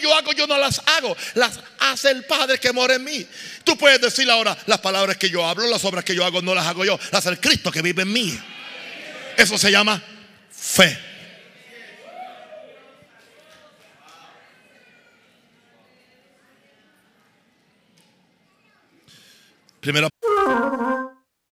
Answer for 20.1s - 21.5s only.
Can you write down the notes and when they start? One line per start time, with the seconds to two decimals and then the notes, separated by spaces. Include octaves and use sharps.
20.23 A#4
20.28 G#4
20.37 G4
20.46 C4
20.54 A#3
20.63 C#4
20.71 C4
20.78 A#3
20.85 C4